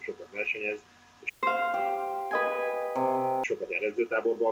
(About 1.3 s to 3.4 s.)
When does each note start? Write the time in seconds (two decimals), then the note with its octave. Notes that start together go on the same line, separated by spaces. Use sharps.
1.43 C5 F5
1.74 G4
2.31 B4 D#5 G#5
2.96 C3